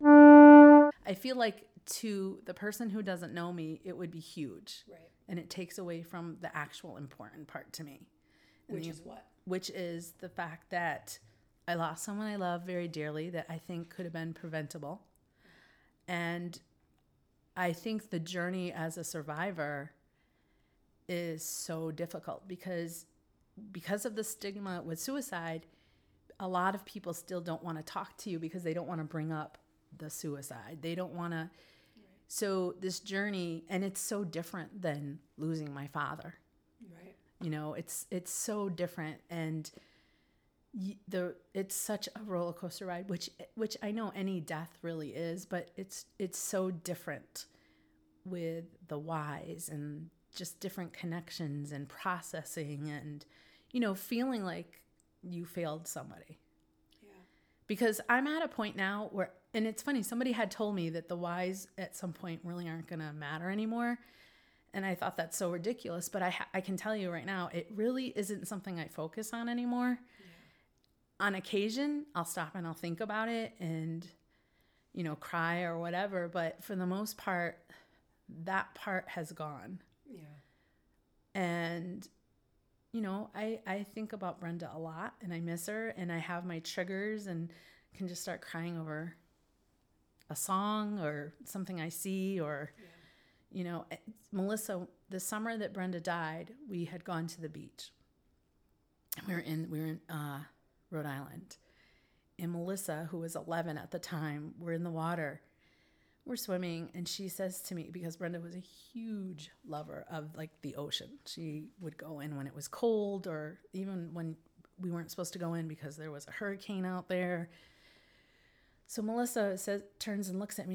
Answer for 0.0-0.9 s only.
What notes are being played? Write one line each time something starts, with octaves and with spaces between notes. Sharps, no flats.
D4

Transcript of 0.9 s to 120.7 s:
I feel like to the person who doesn't know me, it would be huge. Right. And it takes away from the actual important part to me. And Which the- is what? which is the fact that I lost someone I love very dearly that I think could have been preventable. And I think the journey as a survivor is so difficult because because of the stigma with suicide, a lot of people still don't want to talk to you because they don't want to bring up the suicide. They don't want to so this journey and it's so different than losing my father Right. you know it's it's so different and the it's such a roller coaster ride which which i know any death really is but it's it's so different with the whys and just different connections and processing and you know feeling like you failed somebody Yeah. because I'm at a point now where, and it's funny, somebody had told me that the whys at some point really aren't going to matter anymore. And I thought that's so ridiculous. But I, ha- I can tell you right now, it really isn't something I focus on anymore. On occasion, I'll stop and I'll think about it and, you know, cry or whatever. But for the most part, that part has gone Yeah. and you know i i think about brenda a lot and i miss her and i have my triggers and can just start crying over a song or something i see or you know eh, melissa the summer that brenda died we had gone to the beach and we were in we were in uh, rhode island. And melissa who was 11 at the time we're in the water. We're swimming and she says to me because brenda was a huge lover of like the ocean. She would go in when it was cold or even when we weren't supposed to go in because there was a hurricane out there. So melissa says turns and looks at me.